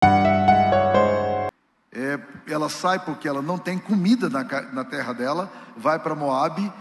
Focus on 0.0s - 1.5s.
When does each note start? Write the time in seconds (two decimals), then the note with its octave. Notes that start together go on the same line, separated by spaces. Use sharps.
0.02 G2 F#5
0.25 E5
0.48 G#3 F#5
0.72 C#5
0.94 G#3 C5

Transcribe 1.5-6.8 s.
É, ela sai porque ela não tem comida na, na terra dela, vai para Moab